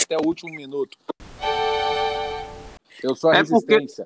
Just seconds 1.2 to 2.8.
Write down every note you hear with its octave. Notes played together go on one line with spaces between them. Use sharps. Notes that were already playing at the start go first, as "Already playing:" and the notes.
A4 D5 F#5 G5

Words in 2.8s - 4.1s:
Eu sou a é resistência.